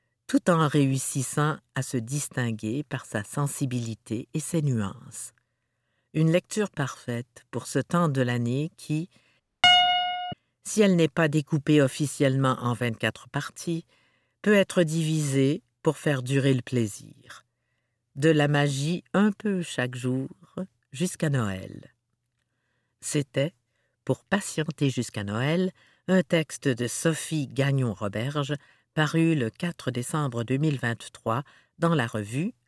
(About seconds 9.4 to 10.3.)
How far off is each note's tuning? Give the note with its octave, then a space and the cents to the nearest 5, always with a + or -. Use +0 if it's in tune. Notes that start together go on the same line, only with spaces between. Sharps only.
F#5 -45